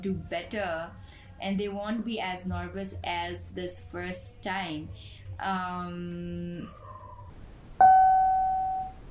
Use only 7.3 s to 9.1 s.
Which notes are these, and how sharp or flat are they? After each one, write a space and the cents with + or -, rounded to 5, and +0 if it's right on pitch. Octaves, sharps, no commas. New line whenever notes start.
F#5 +40